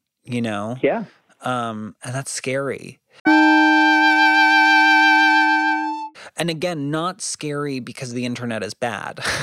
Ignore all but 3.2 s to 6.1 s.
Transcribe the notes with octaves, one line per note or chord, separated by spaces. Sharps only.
D#4 G5 A5